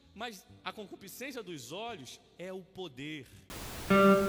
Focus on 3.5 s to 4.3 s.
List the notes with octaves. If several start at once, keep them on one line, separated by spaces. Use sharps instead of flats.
G3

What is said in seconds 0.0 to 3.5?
Mas a concupiscência dos olhos é o poder,